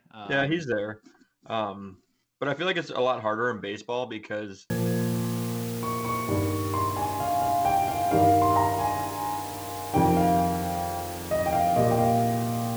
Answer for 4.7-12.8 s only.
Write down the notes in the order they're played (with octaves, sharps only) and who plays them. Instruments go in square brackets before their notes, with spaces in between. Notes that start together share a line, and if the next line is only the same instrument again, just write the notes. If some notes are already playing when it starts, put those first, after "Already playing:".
Already playing: [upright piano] A#2 F3 G#6
C#6
C#6
G2 D#3 G3
C6
G#5
F5
F5
G5
F5
G2 D#3 G3 F5
C6
A#5
G#5
F2 D#3 G3 G5
F5
D#5
G5
F5
A#2 G3 D#5
G5
F5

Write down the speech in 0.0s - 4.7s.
Um, yeah, he's there. Um, but I feel like it's a lot harder in baseball because